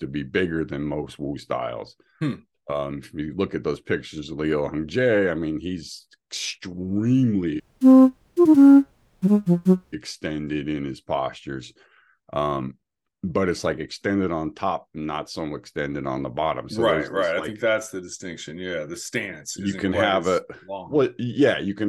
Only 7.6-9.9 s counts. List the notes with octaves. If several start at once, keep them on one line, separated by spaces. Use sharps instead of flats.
C4
F4
D#4
C#4
F#3
G#3
F3
F#3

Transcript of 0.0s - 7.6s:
to be bigger than most Wu styles. Hmm. Um, if you look at those pictures of Liu Hung Jie, I mean, he's extremely